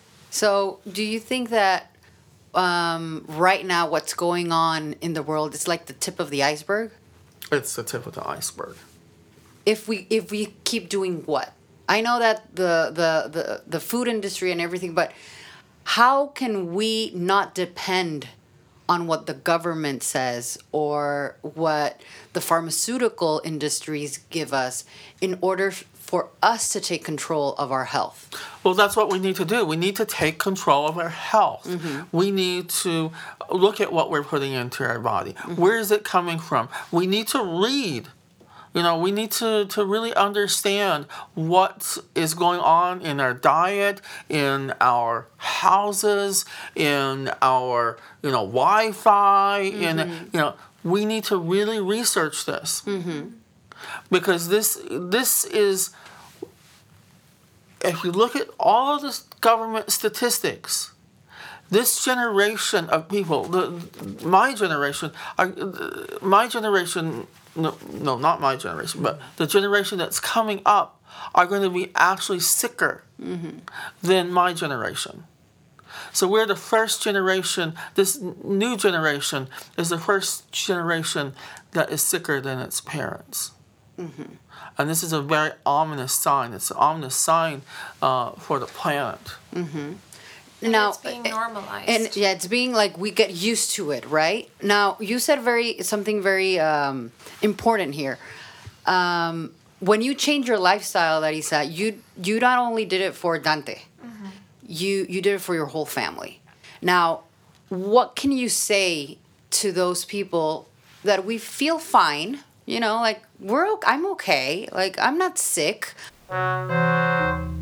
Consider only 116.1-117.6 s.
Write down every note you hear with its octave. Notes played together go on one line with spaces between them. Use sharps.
C3 F#3 F#4
E3 F#3 C5
D#2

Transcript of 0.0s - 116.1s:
So, do you think that um, right now what's going on in the world is like the tip of the iceberg? It's the tip of the iceberg. If we if we keep doing what? I know that the the the, the food industry and everything, but how can we not depend on what the government says or what the pharmaceutical industries give us in order for us to take control of our health? Well, that's what we need to do. We need to take control of our health. Mm-hmm. We need to look at what we're putting into our body. Mm-hmm. Where is it coming from? We need to read. You know, we need to, to really understand what is going on in our diet, in our houses, in our, you know, Wi Fi, in, mm-hmm. you know, we need to really research this. Mm-hmm. Because this this is if you look at all of the government statistics, this generation of people, the, my generation, my generation, no, no, not my generation, but the generation that's coming up are going to be actually sicker than my generation. So we're the first generation, this new generation is the first generation that is sicker than its parents. And this is a very ominous sign. It's an ominous sign uh, for the planet. And now, it's being uh, normalized. And yeah, it's being like we get used to it, right? Now, you said very something very um, important here. Um, when you change your lifestyle, Larissa, you you not only did it for Dante, you you did it for your whole family. Now, what can you say to those people that we feel fine? You know, like we're I'm okay. Like I'm not sick.